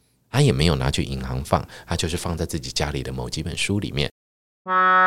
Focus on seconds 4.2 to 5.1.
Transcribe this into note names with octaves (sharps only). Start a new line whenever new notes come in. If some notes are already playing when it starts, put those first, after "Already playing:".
F#3